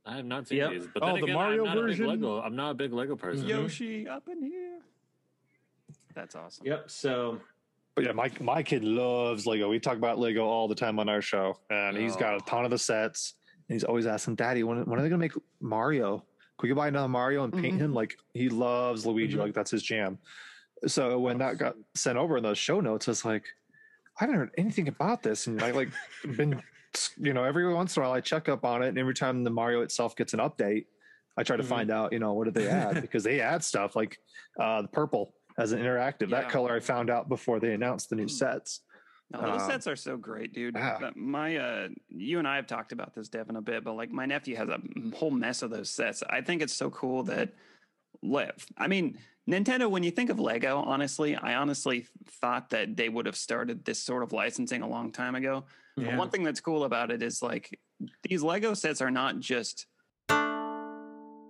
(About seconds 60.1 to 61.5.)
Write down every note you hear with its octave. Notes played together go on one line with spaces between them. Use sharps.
A3 D4